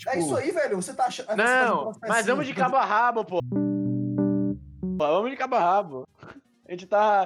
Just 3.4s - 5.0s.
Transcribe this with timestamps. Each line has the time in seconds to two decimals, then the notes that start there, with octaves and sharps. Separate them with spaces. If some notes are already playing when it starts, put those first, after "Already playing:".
Already playing: B2
3.52 G3 D4
3.85 B2
4.18 G3 D4
4.51 C#2
4.83 F#3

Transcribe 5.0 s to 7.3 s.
Vamos de cabo a rabo. A gente tá.